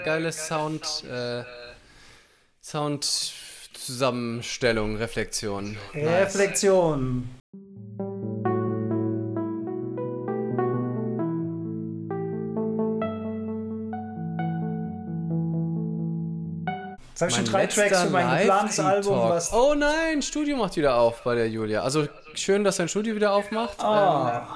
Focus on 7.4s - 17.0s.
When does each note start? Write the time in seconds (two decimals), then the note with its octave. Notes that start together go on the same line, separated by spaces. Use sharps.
7.54 G3
7.76 A2
8.00 G3
8.22 A2
8.45 A2 F#4
8.68 A2
8.91 A2 E4
9.14 G3
9.36 A3 E4
9.59 B2
9.67 F#4
9.82 B2
9.98 B4
10.05 B2
10.28 A3 G4
10.51 B2
10.58 F#4
10.73 B2
10.96 A3
11.19 E3 E4
11.42 A2
11.65 A3
11.88 A2
12.11 E3 G4
12.33 A3
12.57 A3
12.79 A3
13.02 G2 E5
13.25 A3
13.48 A3
13.71 A3
13.93 G2 F#5
14.16 E3
14.39 E3 F#5
14.62 A3
14.85 F#2
15.08 E3
15.30 E3
15.53 E3
15.76 A3
15.99 E3
16.22 F#2
16.45 F#2
16.67 G3 F#5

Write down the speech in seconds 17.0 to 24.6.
Jetzt habe ich schon drei Tracks für mein geplantes Album. Was oh nein, Studio macht wieder auf bei der Julia. Also schön, dass dein Studio wieder aufmacht. Oh. Ähm,